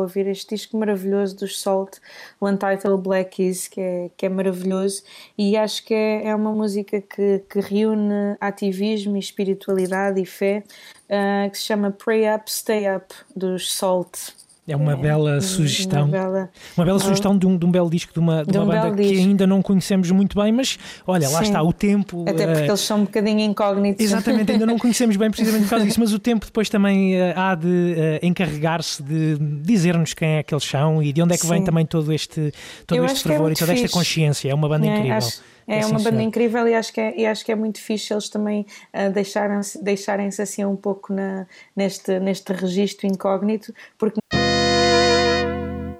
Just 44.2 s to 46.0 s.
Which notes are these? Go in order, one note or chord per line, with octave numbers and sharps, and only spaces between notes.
E2 C3 G#3 F4 B4 D#5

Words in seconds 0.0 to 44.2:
ouvir este disco maravilhoso dos Salt, o Untitled Black Keys, que é, que é maravilhoso. E acho que é, é uma música que, que reúne ativismo e espiritualidade e fé. Uh, que se chama Pray Up, Stay Up, dos Salt. É uma é, bela sugestão. Uma bela, uma bela sugestão de um, de um belo disco de uma, de, de uma banda que disco. ainda não conhecemos muito bem, mas olha, lá Sim. está o tempo. Até porque uh, eles são um bocadinho incógnitos. Exatamente, ainda não conhecemos bem precisamente por causa disso, mas o tempo depois também uh, há de uh, encarregar-se de dizer-nos quem é que eles são e de onde é que Sim. vem também todo este, todo este é fervor é e toda fixe. esta consciência. É uma banda é, incrível. Acho é, é uma banda incrível e acho, que é, e acho que é muito fixe eles também uh, deixarem-se deixarem assim um pouco na, neste, neste registro incógnito, porque